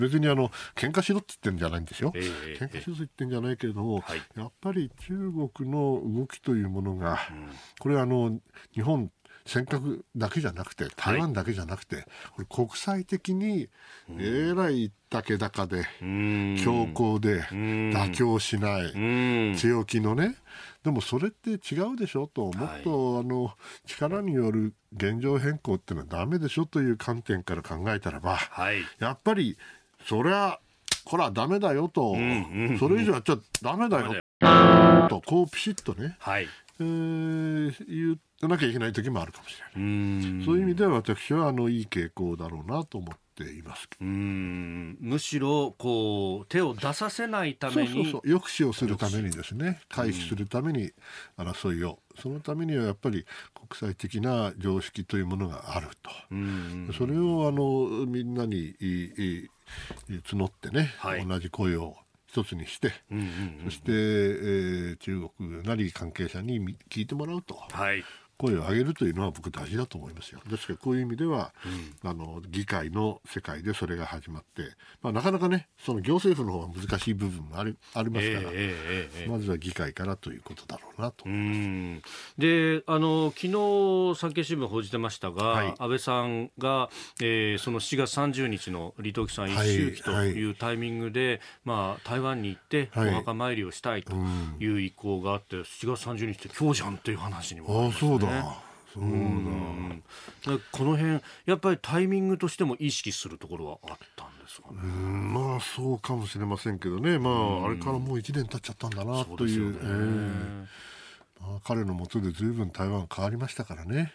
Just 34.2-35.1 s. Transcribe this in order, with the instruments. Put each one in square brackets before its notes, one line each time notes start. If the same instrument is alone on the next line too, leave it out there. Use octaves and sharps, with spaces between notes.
[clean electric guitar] F2 A2 E3